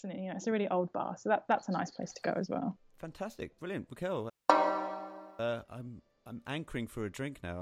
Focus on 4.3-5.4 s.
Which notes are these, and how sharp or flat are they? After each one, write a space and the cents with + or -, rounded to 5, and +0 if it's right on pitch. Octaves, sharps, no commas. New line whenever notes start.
G3 -20 D#4 +15